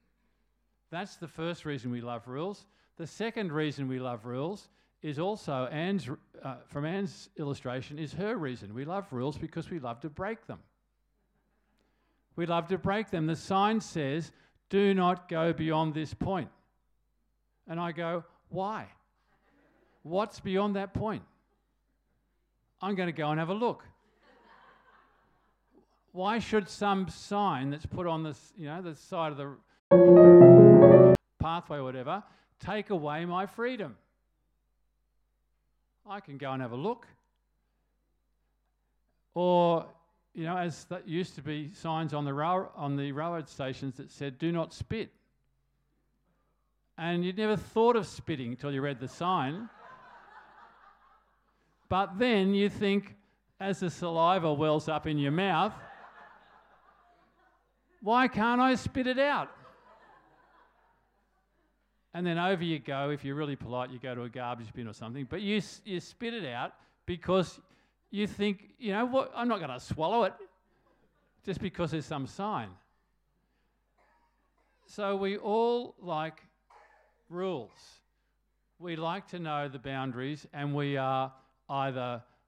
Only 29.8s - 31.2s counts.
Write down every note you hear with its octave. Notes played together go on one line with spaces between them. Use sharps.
F3 C#5
F3
D#5
F3
C3 E5
G#3
C3
C#5
F#3 D5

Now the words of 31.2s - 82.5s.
pathway or whatever take away my freedom? I can go and have a look. Or, you know, as that used to be signs on the, rail, on the railroad stations that said, do not spit and you'd never thought of spitting until you read the sign. but then you think, as the saliva wells up in your mouth, why can't I spit it out? And then over you go. If you're really polite, you go to a garbage bin or something. But you, you spit it out because you think, you know what, I'm not going to swallow it just because there's some sign. So we all like rules. We like to know the boundaries, and we are either